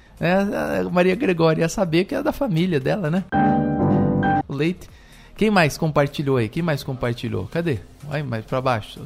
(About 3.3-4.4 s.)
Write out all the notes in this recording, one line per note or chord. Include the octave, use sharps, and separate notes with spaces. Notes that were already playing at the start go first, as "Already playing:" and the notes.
D#2 D3 G#3 B3 D4 G5 G6
G#1 G2 D3 F3 B3
D3 G5 G6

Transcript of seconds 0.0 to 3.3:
É, Maria Gregório ia saber que era da família dela, né?